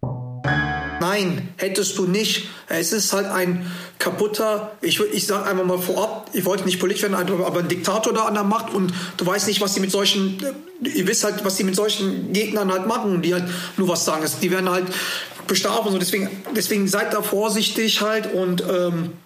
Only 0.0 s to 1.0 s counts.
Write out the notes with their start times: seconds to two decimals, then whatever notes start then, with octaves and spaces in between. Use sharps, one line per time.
0.03 B2
0.44 D2 D#3 C#4 G#6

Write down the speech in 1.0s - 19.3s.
Nein, hättest du nicht. Es ist halt ein kaputter, ich, ich sage einmal mal vorab, ich wollte nicht politisch werden, aber ein Diktator da an der Macht und du weißt nicht, was die mit solchen, äh, ihr wisst halt, was die mit solchen Gegnern halt machen, die halt nur was sagen. Die werden halt bestraft und so. Deswegen, deswegen seid da vorsichtig halt und ähm,